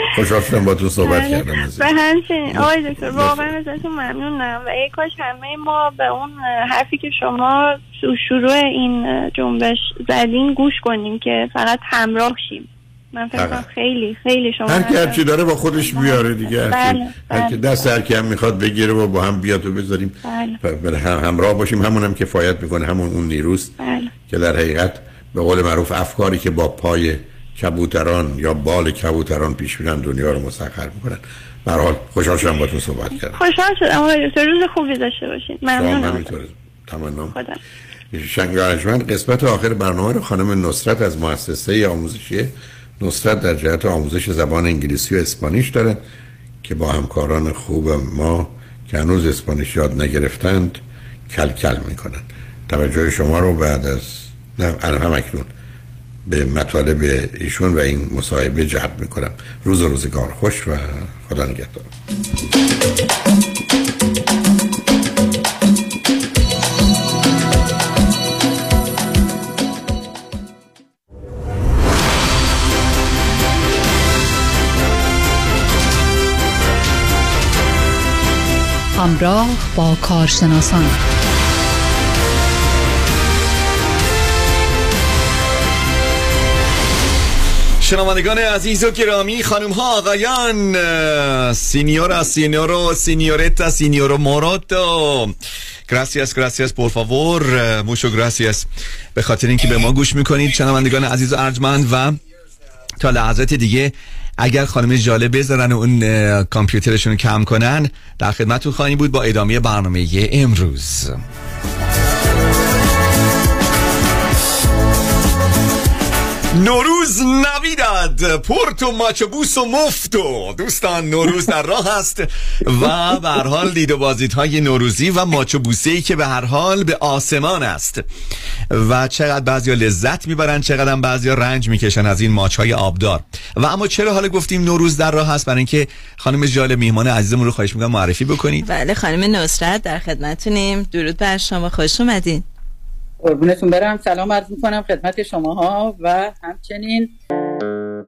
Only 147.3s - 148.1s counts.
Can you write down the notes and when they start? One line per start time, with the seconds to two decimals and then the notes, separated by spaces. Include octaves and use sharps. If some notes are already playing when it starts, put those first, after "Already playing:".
Already playing: D3 F3
147.61 G#2